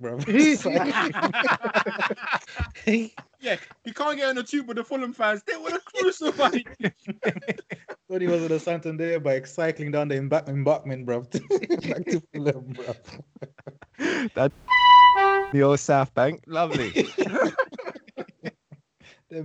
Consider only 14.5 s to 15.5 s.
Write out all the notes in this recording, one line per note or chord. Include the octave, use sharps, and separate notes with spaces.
B5
G4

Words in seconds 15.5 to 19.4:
the old South Bank. Lovely. That